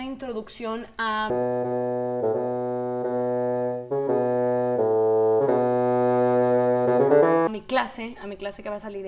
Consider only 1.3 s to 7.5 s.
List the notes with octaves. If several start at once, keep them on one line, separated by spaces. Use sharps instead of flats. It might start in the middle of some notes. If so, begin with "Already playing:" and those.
Already playing: B2
B2
A2
B2
B2
C#3
B2
A2
C#3
B2
B2
C#3
D3
E3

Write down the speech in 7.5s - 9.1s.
mi clase, a mi clase que va a salir